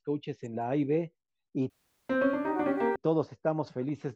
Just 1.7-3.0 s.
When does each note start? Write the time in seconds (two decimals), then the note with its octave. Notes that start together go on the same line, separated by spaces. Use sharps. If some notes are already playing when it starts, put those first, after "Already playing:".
2.09 C4
2.21 C#4
2.33 D4
2.44 D#4 G4
2.55 D4 F#4
2.65 C#4 G4
2.75 A#3 G4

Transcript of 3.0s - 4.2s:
todos estamos felices